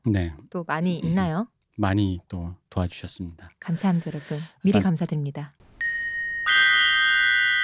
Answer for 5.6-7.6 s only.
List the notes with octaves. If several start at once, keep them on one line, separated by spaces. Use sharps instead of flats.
A#6
D#6 F#6 G6 B6 C7 G7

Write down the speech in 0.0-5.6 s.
네 또 많이 있나요? 많이 또 도와주셨습니다. 감사합니다, 여러분. 미리 아, 감사드립니다.